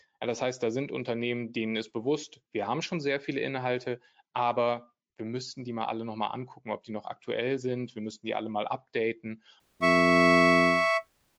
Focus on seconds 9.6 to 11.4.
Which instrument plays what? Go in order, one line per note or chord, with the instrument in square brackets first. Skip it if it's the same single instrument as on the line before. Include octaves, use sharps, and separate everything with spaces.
[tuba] F2 [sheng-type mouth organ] E5 C#6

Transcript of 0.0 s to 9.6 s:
Ja, das heißt, da sind Unternehmen, denen ist bewusst, wir haben schon sehr viele Inhalte, aber wir müssten die mal alle nochmal angucken, ob die noch aktuell sind. Wir müssten die alle mal updaten